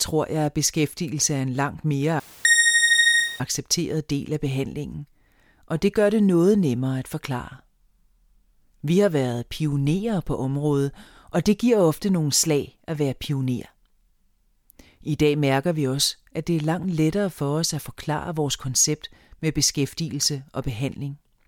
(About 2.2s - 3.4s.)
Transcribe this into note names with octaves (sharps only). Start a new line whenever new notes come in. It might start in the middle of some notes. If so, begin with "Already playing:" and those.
A#6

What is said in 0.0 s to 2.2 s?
tror jeg, at beskæftigelse er en langt mere